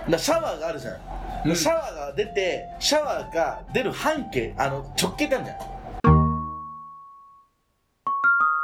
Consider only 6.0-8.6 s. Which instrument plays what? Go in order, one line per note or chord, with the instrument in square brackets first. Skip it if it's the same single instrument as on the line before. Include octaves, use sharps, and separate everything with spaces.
[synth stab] D#2 D#3 A#3 [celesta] C#6
[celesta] C#6
F6
D#6